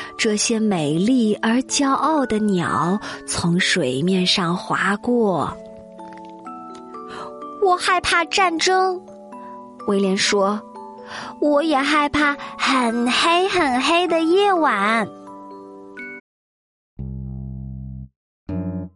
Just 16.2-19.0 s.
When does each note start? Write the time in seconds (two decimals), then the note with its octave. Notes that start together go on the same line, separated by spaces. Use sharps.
16.99 C2
18.49 F#2 F3 D4